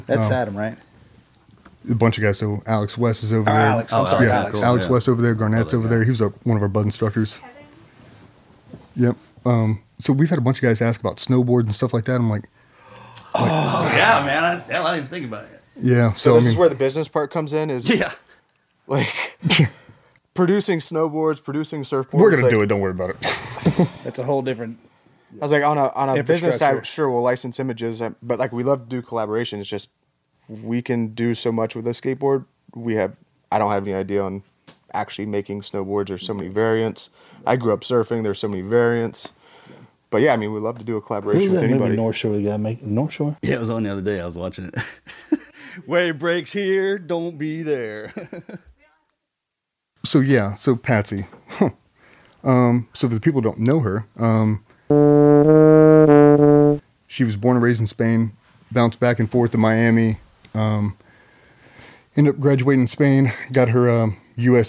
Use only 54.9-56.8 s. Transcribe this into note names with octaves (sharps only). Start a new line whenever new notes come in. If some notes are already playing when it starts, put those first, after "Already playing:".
Already playing: D3
D#3
D3
D3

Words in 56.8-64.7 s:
she was born and raised in Spain, bounced back and forth to Miami, um, ended up graduating in Spain, got her um, U.S.